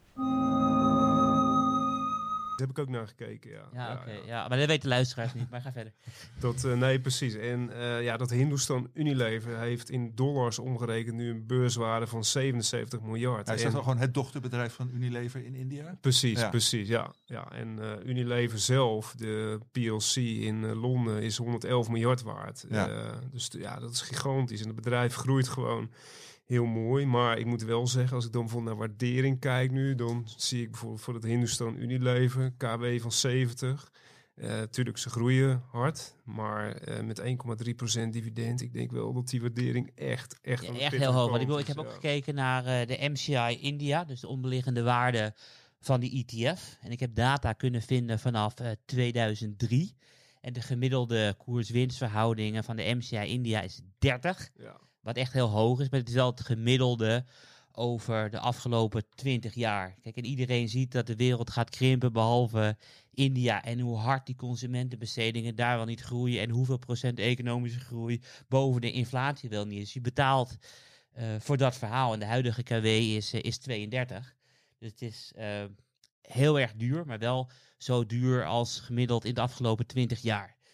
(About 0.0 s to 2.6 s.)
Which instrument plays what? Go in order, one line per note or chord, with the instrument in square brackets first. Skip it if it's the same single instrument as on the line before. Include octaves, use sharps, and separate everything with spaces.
[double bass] A1 D#2 [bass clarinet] C4 [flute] D#6